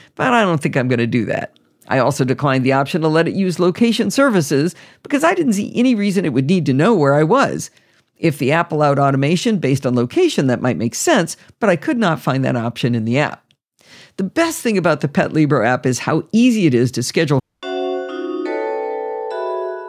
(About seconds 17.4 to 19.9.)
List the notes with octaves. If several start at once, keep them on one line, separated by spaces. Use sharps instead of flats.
C#4 F#4 C5 E5 F#5
C#4 D#4 F4 F#4
A4 B4 C#5 D#5 G5 A5
F#4 G#4 E5 B5